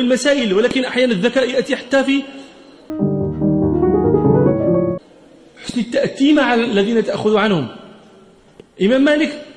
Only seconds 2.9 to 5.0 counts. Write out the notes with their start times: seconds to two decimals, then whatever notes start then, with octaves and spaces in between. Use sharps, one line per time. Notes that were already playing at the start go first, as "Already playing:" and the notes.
Already playing: D#4
2.99 D3 G3
3.20 D#2
3.41 D#3 G3
3.62 D#2
3.72 F4
3.82 D#3 F#3 F#4
3.94 G#4
4.04 D#2 A#4
4.14 G#4
4.24 C#3 A4
4.29 F#3
4.35 B4
4.45 A2 C#5
4.60 D5
4.66 F3
4.74 C#5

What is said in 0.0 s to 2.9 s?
المسائل ولكن أحيانا الذكاء يأتي حتى في